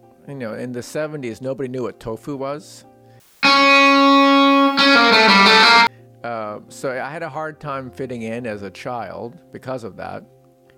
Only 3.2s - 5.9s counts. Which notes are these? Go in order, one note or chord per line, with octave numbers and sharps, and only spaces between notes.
C#4
C#4
A#3
A3
G3
A3
A#3